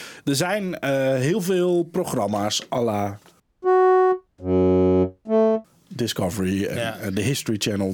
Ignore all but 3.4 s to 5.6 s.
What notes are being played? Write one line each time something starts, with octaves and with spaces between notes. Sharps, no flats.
F#4
F#2
A3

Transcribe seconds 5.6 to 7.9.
Discovery en Ja. de History Channel.